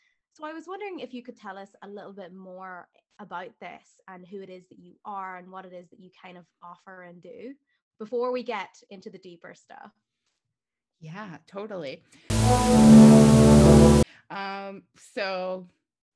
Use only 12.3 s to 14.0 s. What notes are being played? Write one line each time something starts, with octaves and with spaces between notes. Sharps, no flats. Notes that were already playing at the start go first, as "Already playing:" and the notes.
Already playing: A1 A2
B3
D2 C3 A3
D2 C3
E3